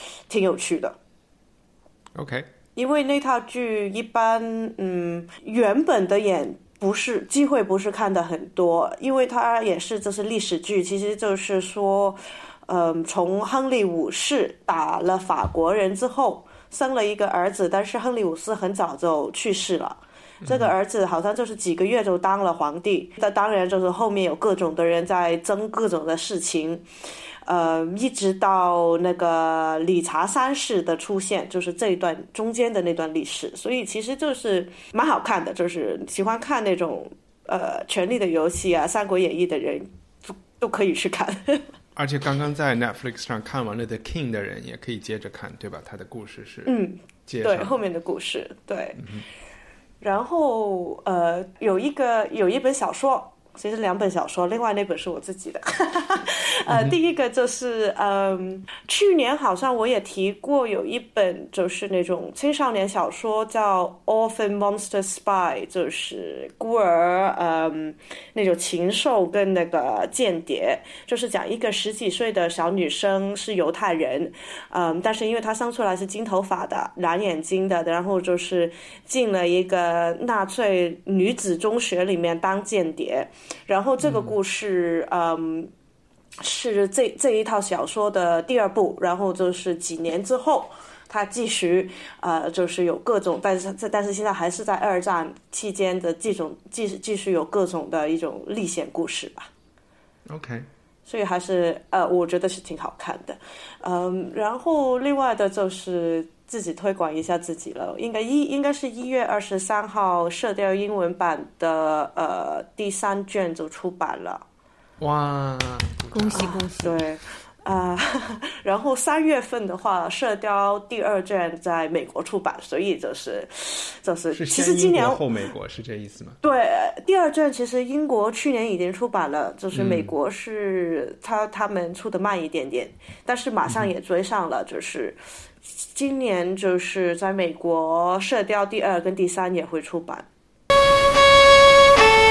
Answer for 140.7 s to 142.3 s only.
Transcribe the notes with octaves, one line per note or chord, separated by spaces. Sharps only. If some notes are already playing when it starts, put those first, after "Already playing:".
Already playing: C#5
C#5
A4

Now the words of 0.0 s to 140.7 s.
挺有趣的。OK，因为那套剧一般，嗯，原本的演不是机会不是看的很多，因为它也是这是历史剧，其实就是说，嗯，从亨利五世打了法国人之后，生了一个儿子，但是亨利五世很早就去世了。这个儿子好像就是几个月就当了皇帝，那当然就是后面有各种的人在争各种的事情，呃，一直到那个理查三世的出现，就是这一段中间的那段历史，所以其实就是蛮好看的，就是喜欢看那种呃《权力的游戏》啊，《三国演义》的人都都可以去看。而且刚刚在 Netflix 上看完了《The King》的人也可以接着看，对吧？他的故事是嗯，对后面的故事，对。然后呃，有一个有一本小说，其实两本小说，另外那本是我自己的。呃，第一个就是嗯，去年好像我也提过，有一本就是那种青少年小说叫《Orphan Monster Spy》，就是孤儿嗯 那种禽兽跟那个间谍，就是讲一个十几岁的小女生是犹太人，嗯，但是因为她生出来是金头发的、蓝眼睛的，然后就是进了一个纳粹女子中学里面当间谍，然后这个故事，嗯。是这这一套小说的第二部，然后就是几年之后，他继续呃，就是有各种，但是这但是现在还是在二战期间的这种继继续有各种的一种历险故事吧。OK，所以还是呃，我觉得是挺好看的，嗯，然后另外的就是自己推广一下自己了，应该一应该是一月二十三号，《射雕》英文版的呃第三卷就出版了。哇，恭喜恭喜！对，啊、然后三月份的话，《射雕》第二卷在美国出版，所以就是就是是其实今年后美国是这意思吗？对第二卷其实英国去年已经出版了，就是美嗯国是他他们出的慢一点点，但是马嗯上也追上了，就是。今年就是在美国，《射雕》第二跟第三也会出版，